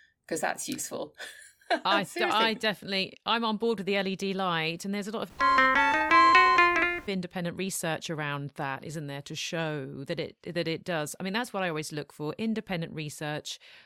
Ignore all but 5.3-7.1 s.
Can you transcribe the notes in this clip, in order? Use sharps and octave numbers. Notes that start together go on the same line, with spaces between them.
C#4 C6
C4
C#4 A5
D#4
E4 C6
F#4
F4
E4
F4